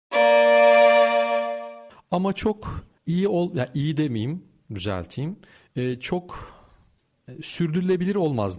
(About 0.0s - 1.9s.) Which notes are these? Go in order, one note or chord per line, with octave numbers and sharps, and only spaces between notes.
A#3 D5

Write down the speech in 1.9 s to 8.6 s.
ama çok iyi ol ya iyi demeyeyim düzelteyim. E, çok e, sürdürülebilir olmaz.